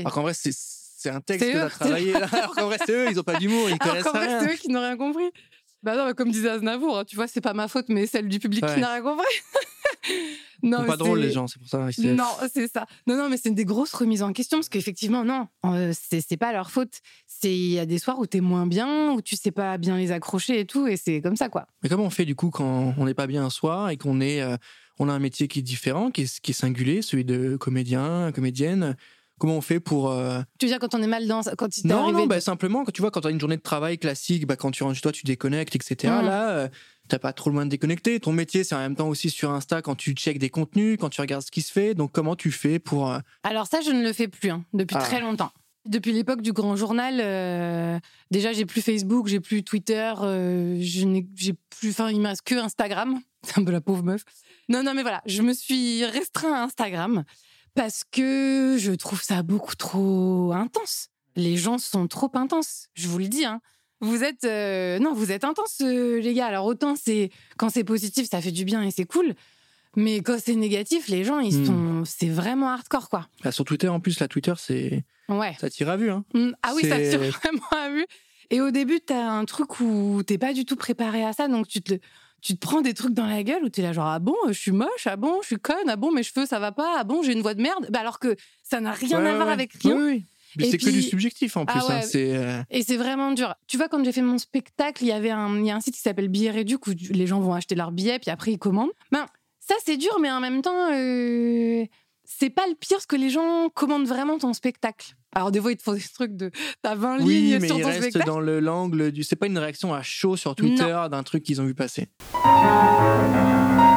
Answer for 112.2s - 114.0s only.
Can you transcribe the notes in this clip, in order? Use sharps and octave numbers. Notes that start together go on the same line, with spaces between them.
B5
A1 A#5
A5
G#3
G#5
G#3 A5
A2
C2
C2
C2
C2
A#5